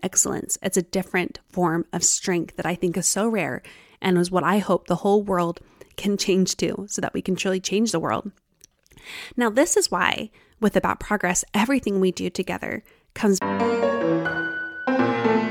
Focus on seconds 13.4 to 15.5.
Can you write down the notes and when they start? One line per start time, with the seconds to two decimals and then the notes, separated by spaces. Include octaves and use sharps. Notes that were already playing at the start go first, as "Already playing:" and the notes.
13.42 G2
13.60 A#3
13.83 C#5
14.01 E3
14.25 F#6
14.87 C4
14.99 A#2
15.24 A3